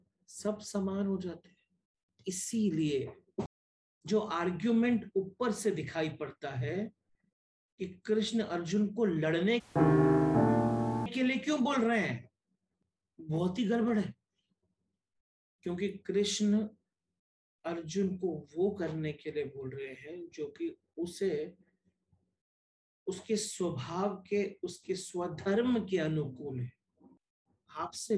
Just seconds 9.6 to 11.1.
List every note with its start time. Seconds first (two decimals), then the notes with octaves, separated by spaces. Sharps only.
9.76 D2 C3 D#3
10.34 A#2 A3 D4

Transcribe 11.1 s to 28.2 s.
के लिए क्यों बोल रहे हैं? बहुत ही गड़बड़ है। क्योंकि कृष्ण अर्जुन को वो करने के लिए बोल रहे हैं जो कि उसे, उसके स्वभाव के, उसके स्वधर्म के अनुकूल है। आपसे